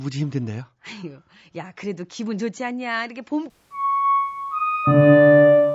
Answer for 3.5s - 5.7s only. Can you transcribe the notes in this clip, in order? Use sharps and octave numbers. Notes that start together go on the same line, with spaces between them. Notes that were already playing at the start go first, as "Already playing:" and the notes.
C#6
D#6
D3 D5